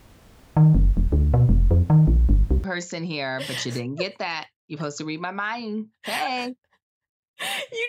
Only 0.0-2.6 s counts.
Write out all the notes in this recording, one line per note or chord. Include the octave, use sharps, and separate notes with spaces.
D#3
F#1
E1
D2
B2
F1
F2
D#3
A#1
G1
C2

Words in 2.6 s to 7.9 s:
person here, but you didn't get that. You're supposed to read my mind. Hey. you